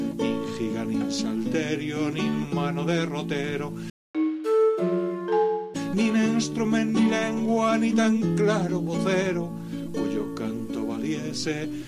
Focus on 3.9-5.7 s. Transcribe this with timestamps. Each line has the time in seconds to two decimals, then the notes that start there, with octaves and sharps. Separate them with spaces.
4.15 D#4
4.45 A4
4.78 F3 F#3 F4 F#4
5.28 A4 G#5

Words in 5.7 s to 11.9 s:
nin instrumento, ni lengua, ni tan claro vocero, cuyo canto valiese